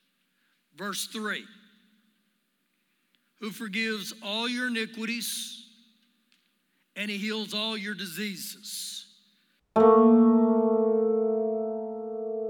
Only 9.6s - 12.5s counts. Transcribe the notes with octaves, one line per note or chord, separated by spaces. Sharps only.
A3 A#3